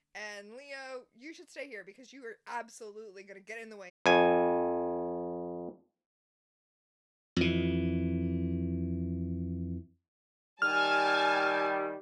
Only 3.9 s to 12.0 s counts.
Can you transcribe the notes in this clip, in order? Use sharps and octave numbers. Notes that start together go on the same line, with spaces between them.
F2 G#5
F2 E3
D#3 G3 G#5 A5 F6